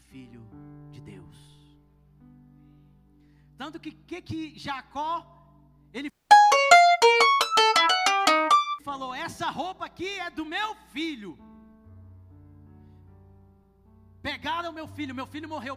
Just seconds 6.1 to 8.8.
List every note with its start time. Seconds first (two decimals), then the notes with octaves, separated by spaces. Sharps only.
6.31 G#5
6.52 C#5
6.71 F5
7.02 A#4
7.20 C#6
7.41 E6
7.57 A4
7.76 E4
7.89 F#5
8.06 G4
8.27 D#4
8.51 D6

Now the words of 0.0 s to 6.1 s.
filho de Deus. Tanto que que que Jacó ele